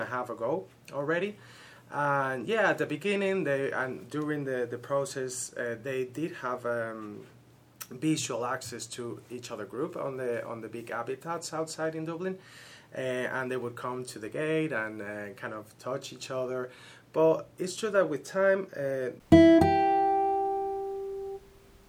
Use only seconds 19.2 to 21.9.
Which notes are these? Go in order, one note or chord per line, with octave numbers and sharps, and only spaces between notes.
E4
G4